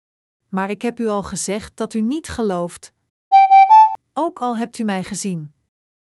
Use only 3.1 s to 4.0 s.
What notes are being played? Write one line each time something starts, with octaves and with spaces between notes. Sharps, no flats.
G5
G5
A5